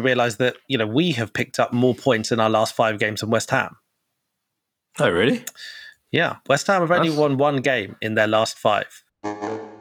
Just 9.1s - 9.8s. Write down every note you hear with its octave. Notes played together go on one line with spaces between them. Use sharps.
G#2
G#2
A2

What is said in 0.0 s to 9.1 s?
realize that you know we have picked up more points in our last five games than West Ham. Oh, really? Yeah, West Ham have only That's... won one game in their last five.